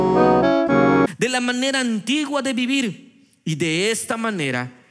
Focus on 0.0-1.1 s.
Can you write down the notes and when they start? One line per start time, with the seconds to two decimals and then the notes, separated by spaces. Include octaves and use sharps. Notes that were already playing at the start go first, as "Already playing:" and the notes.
Already playing: D#2 C#3 F#3
0.14 B3 D#4
0.41 C#4 E4
0.67 D#2 C#3 F#3 A#3 C#4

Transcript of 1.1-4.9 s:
de la manera antigua de vivir. Y de esta manera